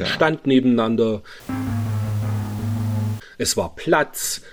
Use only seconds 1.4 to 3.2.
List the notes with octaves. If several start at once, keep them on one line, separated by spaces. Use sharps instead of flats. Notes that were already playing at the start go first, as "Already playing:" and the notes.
G#2 C4
G#2 A#3
G#2 A3
G#2
G#2 B3
G#2
G#2 A#3
G#2
G#2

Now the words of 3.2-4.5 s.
Es war Platz.